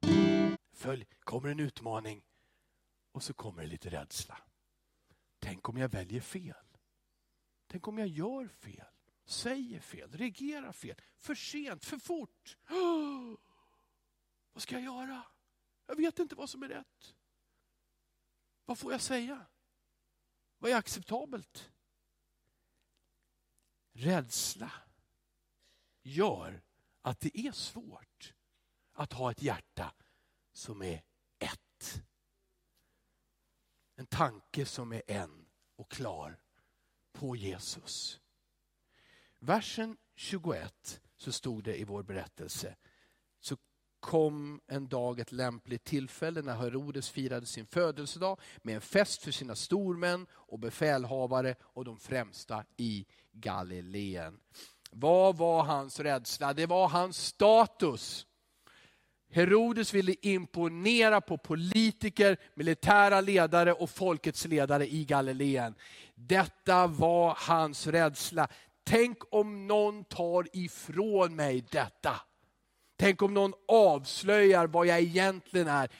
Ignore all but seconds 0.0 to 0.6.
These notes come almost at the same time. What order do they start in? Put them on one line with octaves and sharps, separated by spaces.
D4 E4 G3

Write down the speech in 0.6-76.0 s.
Följ, kommer en utmaning och så kommer det lite rädsla. Tänk om jag väljer fel? Tänk om jag gör fel? Säger fel? Reagerar fel? För sent? För fort? Oh, vad ska jag göra? Jag vet inte vad som är rätt. Vad får jag säga? Vad är acceptabelt? Rädsla gör att det är svårt att ha ett hjärta som är ett. En tanke som är en och klar på Jesus. Versen 21 så stod det i vår berättelse, så kom en dag ett lämpligt tillfälle när Herodes firade sin födelsedag med en fest för sina stormän och befälhavare och de främsta i Galileen. Vad var hans rädsla? Det var hans status. Herodes ville imponera på politiker, militära ledare och folkets ledare i Galileen. Detta var hans rädsla. Tänk om någon tar ifrån mig detta. Tänk om någon avslöjar vad jag egentligen är.